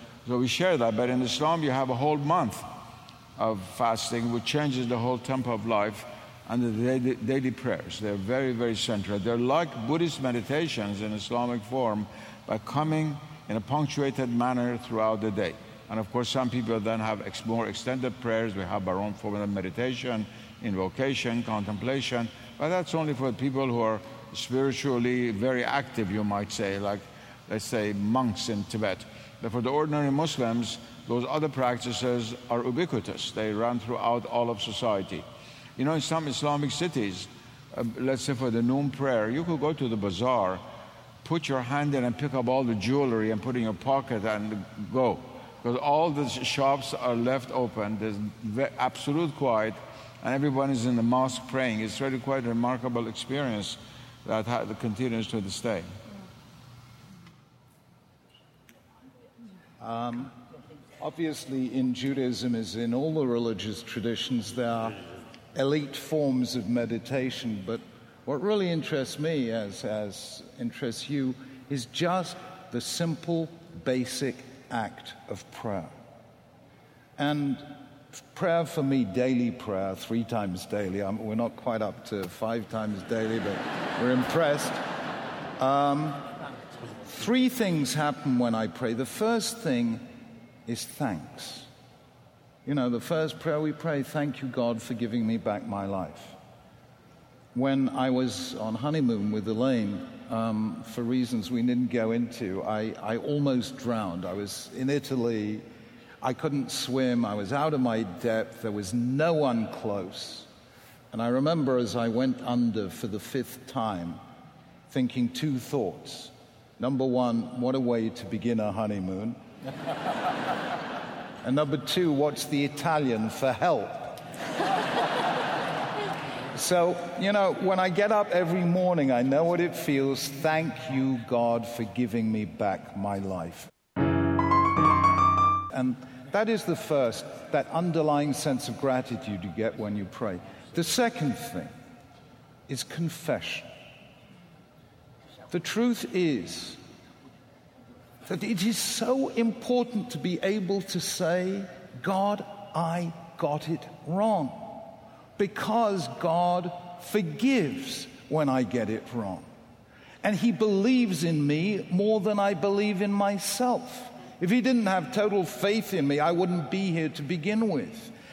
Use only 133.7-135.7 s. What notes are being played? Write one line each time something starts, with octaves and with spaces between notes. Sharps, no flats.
F#2 C#3 E3
B5
C6
C#6
F#2 D#3 D6
C#6
C6
C#6
D6
D6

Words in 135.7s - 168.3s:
And that is the first, that underlying sense of gratitude you get when you pray. The second thing is confession. The truth is that it is so important to be able to say, God, I got it wrong. Because God forgives when I get it wrong. And He believes in me more than I believe in myself. If He didn't have total faith in me, I wouldn't be here to begin with.